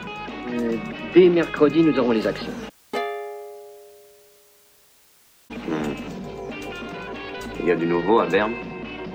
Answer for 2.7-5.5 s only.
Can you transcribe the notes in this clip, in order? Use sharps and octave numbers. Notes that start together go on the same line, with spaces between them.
G#4 D5 F5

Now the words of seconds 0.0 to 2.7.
euh, dès mercredi, nous aurons les actions.